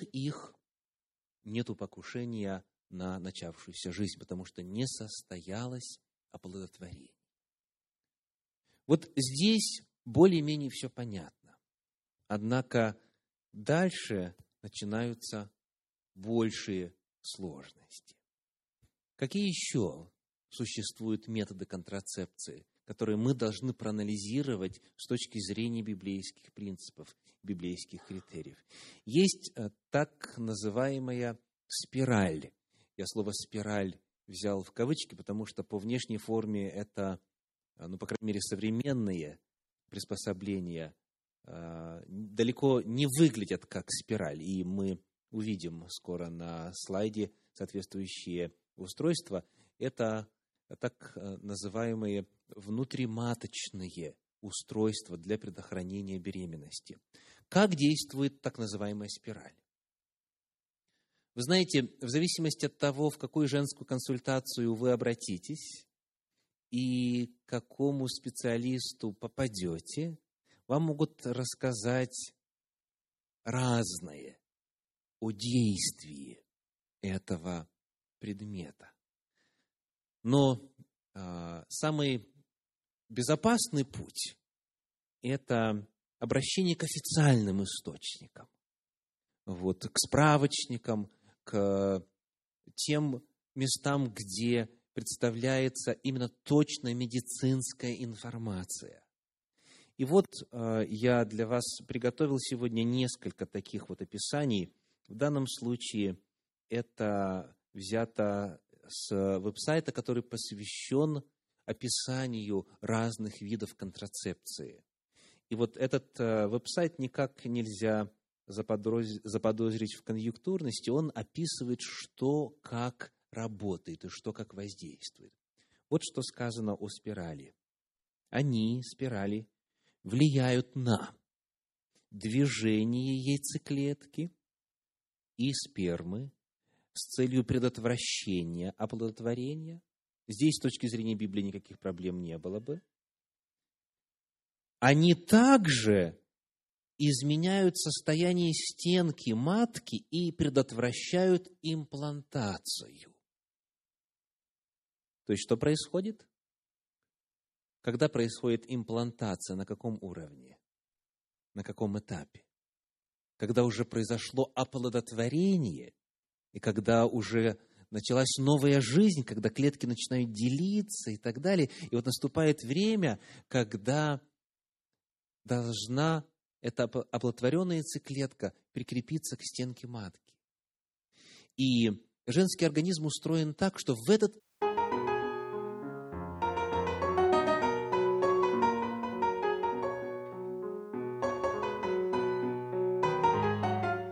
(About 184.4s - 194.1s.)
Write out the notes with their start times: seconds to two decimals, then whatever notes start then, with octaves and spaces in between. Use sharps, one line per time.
184.61 G#3 G#4 G#5
184.77 A#4 A#5
184.92 B2 B4 B5
185.07 G#4 G#5
185.22 B2
185.53 G#3
185.82 C#3
186.12 F2
186.42 F3 A#4 A#5
186.57 A#4 A#5
186.72 F2 A#4 A#5
186.87 B4 B5
187.02 F#3 C#5 C#6
187.17 F#4 F#5
187.32 B2 D#4 D#5
187.47 D#4 D#5
187.62 B2 A#4 A#5
187.92 F#3 B4 B5
188.22 F#3 C#5 C#6
188.42 B4 B5
188.53 A#2
188.62 A#4 A#5
188.82 A#2 B4 B5
189.03 B4 B5
189.12 F#3
189.22 A#4 A#5
189.43 F#3 G#4 G#5
189.63 A#4 A#5
189.73 B2
189.83 C#5 C#6
190.02 B2
190.32 F#3
190.62 G#3
190.93 B2
191.22 B2 C#5 C#6
191.44 C#5 C#6
191.53 G#3
191.62 B4 B5
191.83 F#3 B4 B5
192.13 B2 B4 B5
192.43 B2
192.72 F#3
193.03 D#3 B4 B5
193.23 A#4 A#5
193.33 G#2
193.43 G#4 G#5
193.63 F#3 F#4 F#5
193.83 F4 F5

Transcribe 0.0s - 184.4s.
их нет покушения на начавшуюся жизнь, потому что не состоялось оплодотворение. Вот здесь более-менее все понятно. Однако дальше начинаются большие сложности. Какие еще существуют методы контрацепции, которые мы должны проанализировать с точки зрения библейских принципов, библейских критериев? Есть э, так называемая спираль. Я слово спираль взял в кавычки, потому что по внешней форме это, э, ну, по крайней мере, современные приспособления Э, далеко не выглядят как спираль, и мы увидим скоро на слайде соответствующие устройства. Это так э, называемые внутриматочные устройства для предохранения беременности. Как действует так называемая спираль? Вы знаете, в зависимости от того, в какую женскую консультацию вы обратитесь и к какому специалисту попадете, вам могут рассказать разное о действии этого предмета. Но э, самый безопасный путь– это обращение к официальным источникам, вот, к справочникам, к тем местам, где представляется именно точная медицинская информация. И вот э, я для вас приготовил сегодня несколько таких вот описаний. В данном случае это взято с веб-сайта, который посвящен описанию разных видов контрацепции. И вот этот э, веб-сайт никак нельзя заподозрить в конъюнктурности, он описывает, что как работает и что как воздействует. Вот что сказано о спирали. Они, спирали, влияют на движение яйцеклетки и спермы с целью предотвращения оплодотворения. Здесь, с точки зрения Библии, никаких проблем не было бы. Они также изменяют состояние стенки матки и предотвращают имплантацию. То есть, что происходит? Когда происходит имплантация, на каком уровне? На каком этапе? Когда уже произошло оплодотворение, и когда уже началась новая жизнь, когда клетки начинают делиться и так далее. И вот наступает время, когда должна эта оплодотворенная яйцеклетка прикрепиться к стенке матки. И женский организм устроен так, что в этот